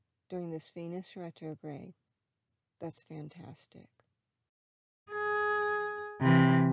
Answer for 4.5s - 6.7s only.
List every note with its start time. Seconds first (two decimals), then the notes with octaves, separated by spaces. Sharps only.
5.12 G#4
6.21 C3 E3